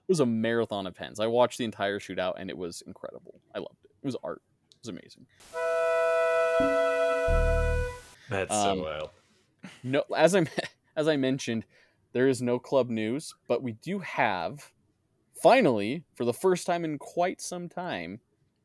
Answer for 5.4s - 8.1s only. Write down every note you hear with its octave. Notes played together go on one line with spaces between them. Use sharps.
B4 E5
C#4
D#1